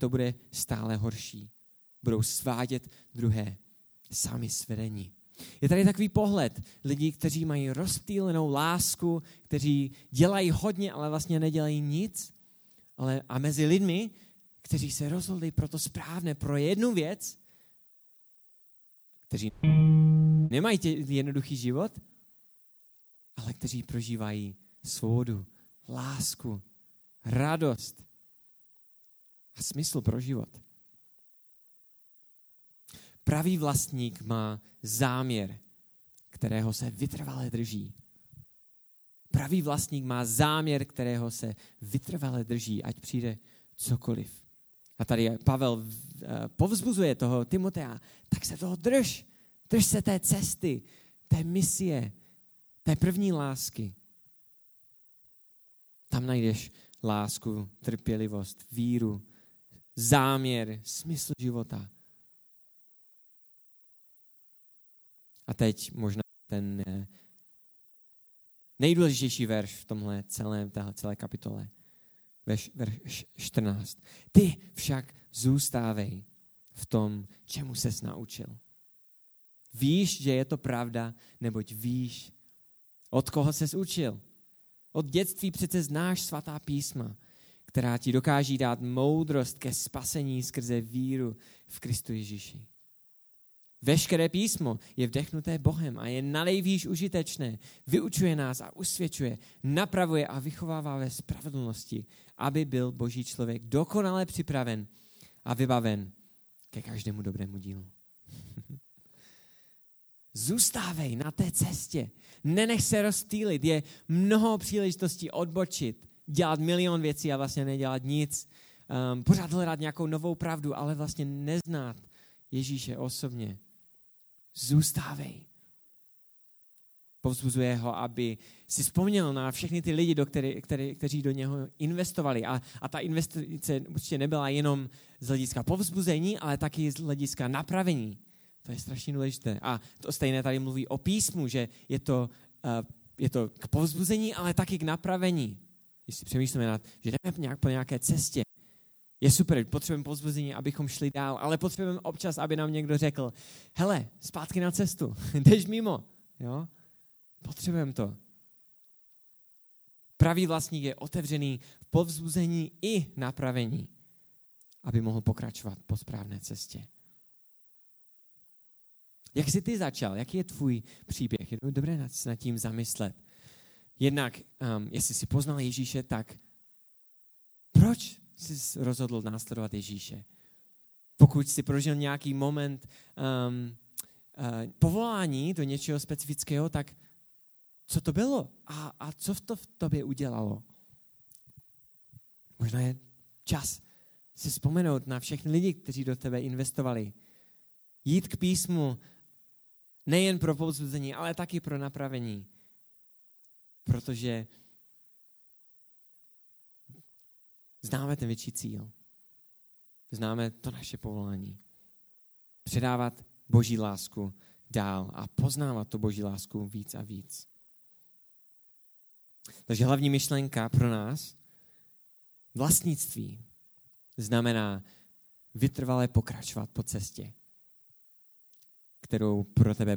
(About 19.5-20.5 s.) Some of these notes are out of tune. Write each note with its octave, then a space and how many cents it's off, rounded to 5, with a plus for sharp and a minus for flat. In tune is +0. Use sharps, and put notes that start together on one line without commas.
D#3 +10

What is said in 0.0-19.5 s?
to bude stále horší. Budou svádět druhé, sami svedení. Je tady takový pohled lidí, kteří mají rozptýlenou lásku, kteří dělají hodně, ale vlastně nedělají nic. Ale, a mezi lidmi, kteří se rozhodli pro to správné, pro jednu věc, kteří